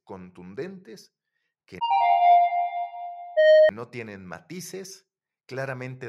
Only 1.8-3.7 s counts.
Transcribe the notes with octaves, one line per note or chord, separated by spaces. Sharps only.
A#5
G5
F5
F5
D#5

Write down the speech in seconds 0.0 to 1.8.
contundentes que